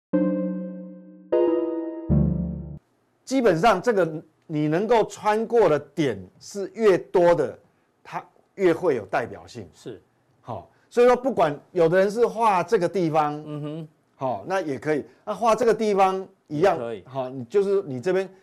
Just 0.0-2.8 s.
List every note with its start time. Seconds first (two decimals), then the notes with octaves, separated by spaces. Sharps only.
0.13 F#3 D4 D#4 C5
1.32 F4 G#4 B4 D#5 A#5
1.48 E4
2.09 D2 D3 F3 G3 A3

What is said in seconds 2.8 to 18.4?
基本上这个你能够穿过的点是越多的，它越会有代表性，是。好，所以说不管有的人是画这个地方，嗯哼，好，那也可以。那画这个地方一样可以。好，你就是你这边，